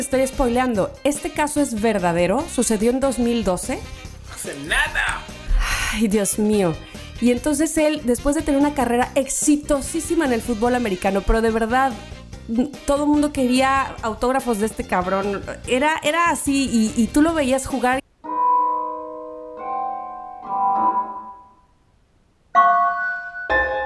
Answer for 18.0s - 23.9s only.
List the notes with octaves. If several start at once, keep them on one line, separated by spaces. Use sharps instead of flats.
D#4 B4 C5
C5 C#5 F#5 G5
G3 B3 G4 C6
A2 G3 D#4 E4
F5 C#6 D6 F#6
C5 G#5 A6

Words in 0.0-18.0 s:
estoy spoileando. Este caso es verdadero. Sucedió en 2012. No hace nada. Ay, Dios mío. Y entonces él, después de tener una carrera exitosísima en el fútbol americano, pero de verdad, todo el mundo quería autógrafos de este cabrón. Era, era así, y, tú lo veías jugar